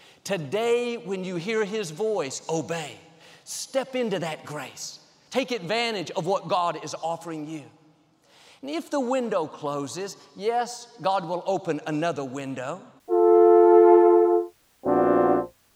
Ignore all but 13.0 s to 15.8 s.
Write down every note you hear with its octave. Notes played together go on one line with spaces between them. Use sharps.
F4 A4
A#1 B3 C4 D4 F4 F#4